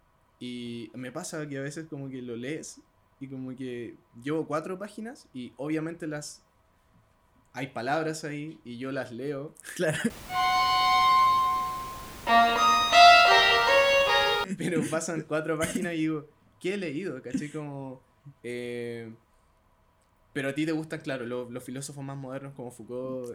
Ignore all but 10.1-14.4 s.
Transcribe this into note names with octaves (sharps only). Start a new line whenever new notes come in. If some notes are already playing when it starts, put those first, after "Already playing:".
F#5 C6
A#3
D#6
E5 F5
G4 A#4
C#5
G#4 A#4